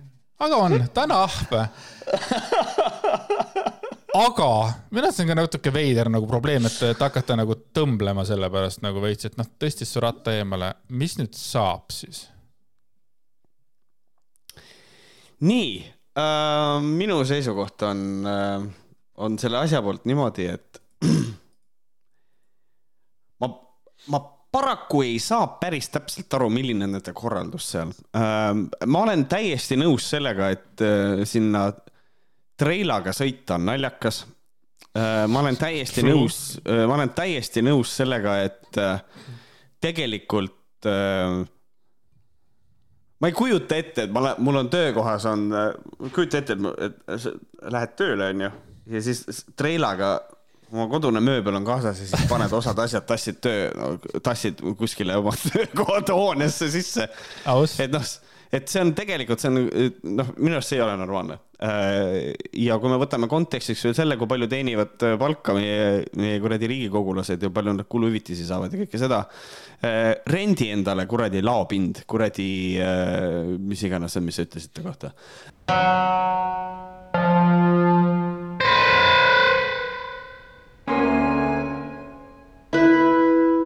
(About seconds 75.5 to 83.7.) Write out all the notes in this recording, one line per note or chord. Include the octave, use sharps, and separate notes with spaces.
F#3
F3
B4 C5
D2 A#3 B3 C#4 A#4 G#5 C6
E4 B4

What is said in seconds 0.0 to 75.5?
aga on, ta on ahv. Aga minu arust see on ka natuke veider nagu probleem, et, et hakata nagu tõmblema selle pärast nagu veits, et noh, tõstis su ratta eemale, mis nüüd saab siis? Nii äh,, minu seisukoht on äh,, on selle asja poolt niimoodi, et ma, ma paraku ei saa päris täpselt aru, milline on nende korraldus seal äh,. ma olen täiesti nõus sellega, et äh, sinna treilaga sõita on naljakas äh,. ma olen täiesti True. nõus äh,, ma olen täiesti nõus sellega, et äh, tegelikult äh, ma ei kujuta ette, et ma olen, mul on töökohas on, kujuta ette, et, et lähed tööle, onju, ja siis treilaga oma kodune mööbel on kaasas ja siis paned osad asjad, tassid töö no,, tassid kuskile oma töökohta hoonesse sisse. et noh, et see on tegelikult, see on noh, minu arust see ei ole normaalne. ja kui me võtame kontekstiks veel selle, kui palju teenivad palka meie, meie kuradi riigikogulased ja palju nad kuluhüvitisi saavad ja kõike seda Äh, rendi endale kuradi laopind, kuradi, äh, mis iganes on, mis sa ütlesid ta kohta.